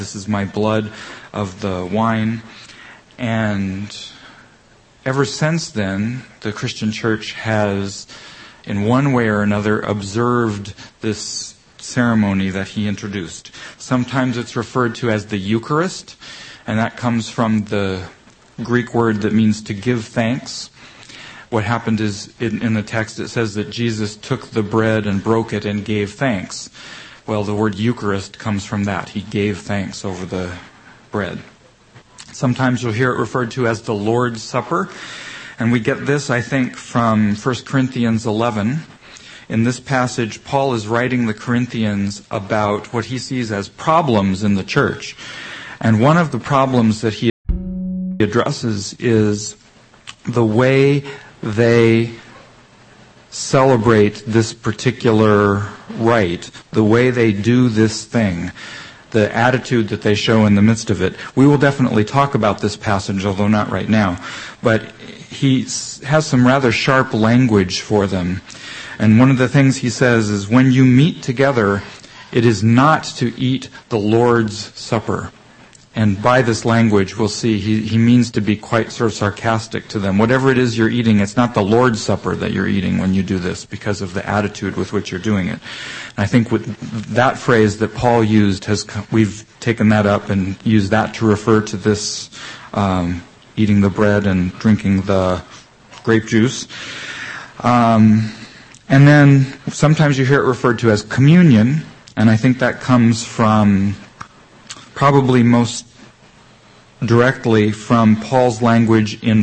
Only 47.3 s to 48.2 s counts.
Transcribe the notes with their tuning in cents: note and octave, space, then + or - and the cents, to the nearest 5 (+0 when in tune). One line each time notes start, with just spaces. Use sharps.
F#3 +0 F4 -15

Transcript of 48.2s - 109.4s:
addresses is the way they celebrate this particular rite, the way they do this thing, the attitude that they show in the midst of it. We will definitely talk about this passage, although not right now. But he has some rather sharp language for them. And one of the things he says is when you meet together, it is not to eat the Lord's Supper. And by this language, we'll see he, he means to be quite sort of sarcastic to them. Whatever it is you're eating, it's not the Lord's Supper that you're eating when you do this because of the attitude with which you're doing it. And I think with that phrase that Paul used has, we've taken that up and used that to refer to this, um, eating the bread and drinking the grape juice. Um, and then sometimes you hear it referred to as communion, and I think that comes from probably most directly from Paul's language in